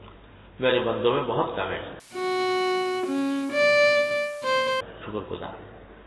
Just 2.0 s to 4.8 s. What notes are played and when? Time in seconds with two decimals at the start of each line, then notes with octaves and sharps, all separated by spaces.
2.14 F#4
3.07 C#4
3.53 D5
4.44 C5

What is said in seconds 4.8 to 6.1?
شکر گزار